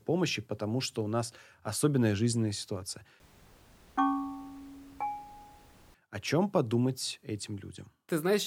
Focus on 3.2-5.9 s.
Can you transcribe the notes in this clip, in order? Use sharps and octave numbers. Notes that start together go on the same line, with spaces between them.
C#4 G5 A5 C#6 D6
G#5